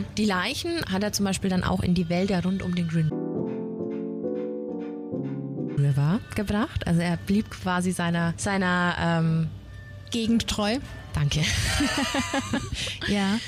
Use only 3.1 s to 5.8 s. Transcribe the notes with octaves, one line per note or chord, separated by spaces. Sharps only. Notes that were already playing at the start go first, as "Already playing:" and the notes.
Already playing: E3 G3 B3 D4 F#4
C3 F3 A3
F3 A3 C#4 F4
A3 D4 F#4 B4
F#3 A#3 D4 F#4
C#3 F3 G#3 C4 F4
D#3 F#3 B3 D#4 G4